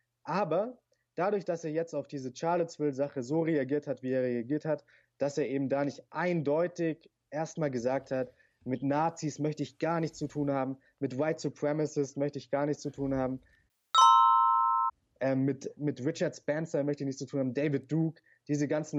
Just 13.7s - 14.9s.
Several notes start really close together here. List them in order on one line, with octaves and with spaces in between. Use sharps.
E6 C6 A#5